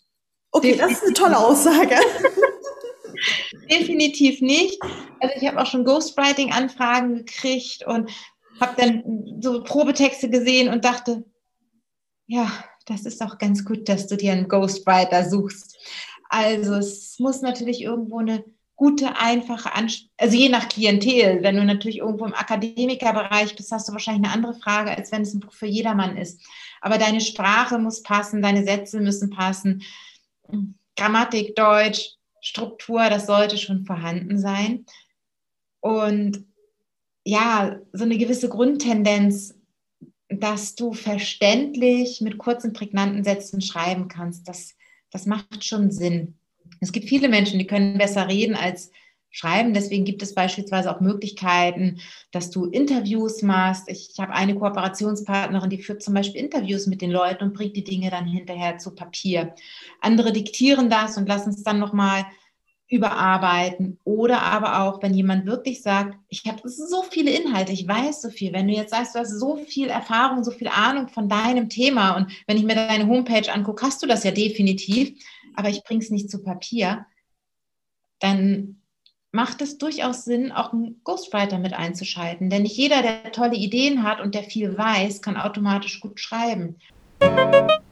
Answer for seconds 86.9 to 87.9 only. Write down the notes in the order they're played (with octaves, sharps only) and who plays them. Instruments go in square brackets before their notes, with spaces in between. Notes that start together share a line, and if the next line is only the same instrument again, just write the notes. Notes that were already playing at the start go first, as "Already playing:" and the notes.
[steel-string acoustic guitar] C#3 F#3 A3 [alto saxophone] C#5
[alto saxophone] C5
C#5
D#5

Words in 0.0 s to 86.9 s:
Okay, Definitiv. das ist eine tolle Aussage. Definitiv nicht. Also ich habe auch schon Ghostwriting-Anfragen gekriegt und habe dann so Probetexte gesehen und dachte, ja, das ist auch ganz gut, dass du dir einen Ghostwriter suchst. Also es muss natürlich irgendwo eine gute, einfache, Ansp also je nach Klientel. Wenn du natürlich irgendwo im Akademikerbereich bist, hast du wahrscheinlich eine andere Frage, als wenn es ein Buch für jedermann ist. Aber deine Sprache muss passen, deine Sätze müssen passen, Grammatik, Deutsch, Struktur, das sollte schon vorhanden sein. Und ja, so eine gewisse Grundtendenz, dass du verständlich mit kurzen, prägnanten Sätzen schreiben kannst, das, das macht schon Sinn. Es gibt viele Menschen, die können besser reden als schreiben. Deswegen gibt es beispielsweise auch Möglichkeiten, dass du Interviews machst. Ich, ich habe eine Kooperationspartnerin, die führt zum Beispiel Interviews mit den Leuten und bringt die Dinge dann hinterher zu Papier. Andere diktieren das und lassen es dann nochmal überarbeiten oder aber auch, wenn jemand wirklich sagt, ich habe so viele Inhalte, ich weiß so viel, wenn du jetzt sagst, du hast so viel Erfahrung, so viel Ahnung von deinem Thema und wenn ich mir deine Homepage angucke, hast du das ja definitiv, aber ich bringe es nicht zu Papier, dann macht es durchaus Sinn, auch einen Ghostwriter mit einzuschalten. Denn nicht jeder, der tolle Ideen hat und der viel weiß, kann automatisch gut schreiben.